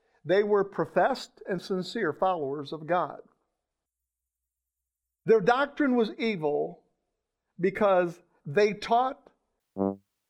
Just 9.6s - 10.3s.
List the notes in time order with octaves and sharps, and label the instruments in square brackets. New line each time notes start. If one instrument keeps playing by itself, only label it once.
[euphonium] G2